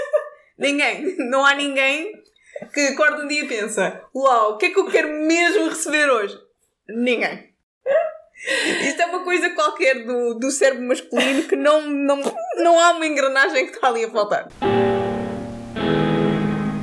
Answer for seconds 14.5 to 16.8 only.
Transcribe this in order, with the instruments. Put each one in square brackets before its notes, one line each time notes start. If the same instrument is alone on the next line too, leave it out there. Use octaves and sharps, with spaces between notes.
[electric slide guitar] G2 C4 [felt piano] A#2 G4 G#5
[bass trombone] E2 [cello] D#3 G#3 [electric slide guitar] A3 C4 G#4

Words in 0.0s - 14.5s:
ninguém. Não há ninguém que acorda um dia e pensa: Uau, o que é que eu quero mesmo receber hoje? Ninguém. Isto é uma coisa qualquer do, do cérebro masculino que não, não, não há uma engrenagem que está ali a faltar.